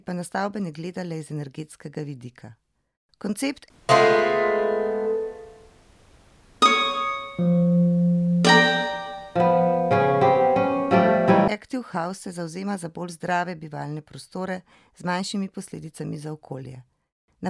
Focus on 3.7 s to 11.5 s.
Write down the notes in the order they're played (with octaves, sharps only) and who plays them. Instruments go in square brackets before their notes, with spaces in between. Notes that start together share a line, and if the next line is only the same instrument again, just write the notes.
[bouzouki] G#3 A3 B3 F4
[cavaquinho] C#5 D#6
[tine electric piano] F3
[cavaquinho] D5 G5 A#5
[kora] F3 B3
C#3 C#4 G#4
B3 C4 G4
C#4
F3 G3 A3 D5
E3 G3 D#4 C#5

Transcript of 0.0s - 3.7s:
pa na stavbe ne gleda le iz energetskega vidika. Koncept